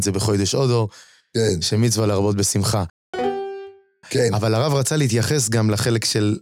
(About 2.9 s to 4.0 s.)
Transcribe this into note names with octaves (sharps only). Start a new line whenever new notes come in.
F#4
B3
G4